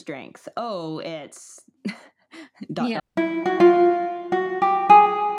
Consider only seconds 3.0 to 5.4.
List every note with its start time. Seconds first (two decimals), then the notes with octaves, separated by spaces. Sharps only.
3.17 E4
3.46 F#4
3.60 F4
4.32 F#4
4.62 G4
4.89 G#4